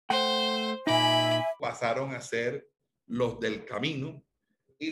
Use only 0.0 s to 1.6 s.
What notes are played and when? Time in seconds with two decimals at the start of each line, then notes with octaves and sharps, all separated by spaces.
0.10 A3 C5 F#5 G5
0.87 A#2 D#4 E5 G#5 B5 D6